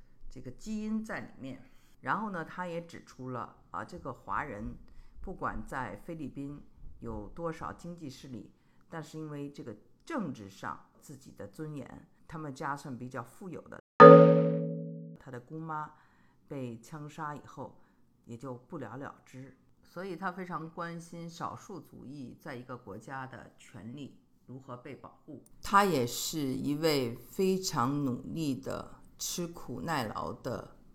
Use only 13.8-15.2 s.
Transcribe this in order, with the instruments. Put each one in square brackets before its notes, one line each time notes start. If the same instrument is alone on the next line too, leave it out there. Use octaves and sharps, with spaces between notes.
[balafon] E3 A#3 C#4 A4 B4 C#5